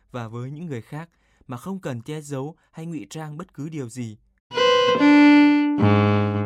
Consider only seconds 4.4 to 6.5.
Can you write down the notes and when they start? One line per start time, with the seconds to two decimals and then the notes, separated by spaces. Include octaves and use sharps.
4.53 B4 C5
4.98 D4
5.79 G#2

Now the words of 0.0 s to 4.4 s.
và với những người khác mà không cần che giấu hay ngụy trang bất cứ điều gì,